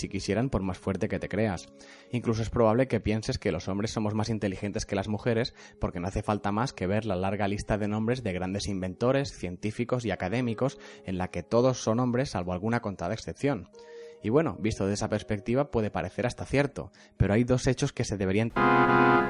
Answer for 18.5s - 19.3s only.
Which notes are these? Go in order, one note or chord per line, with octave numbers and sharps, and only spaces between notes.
C3 G#3 B3 F4
C3 G#3 B3 F4